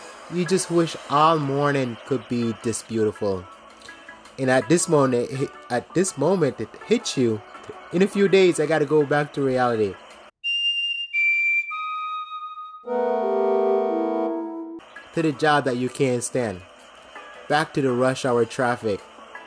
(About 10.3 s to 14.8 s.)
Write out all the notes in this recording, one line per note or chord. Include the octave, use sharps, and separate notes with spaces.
F7
D7
D#6
A3 B3 A#4 B4
G4
E4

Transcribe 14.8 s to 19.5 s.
to the job that you can't stand back to the rush hour traffic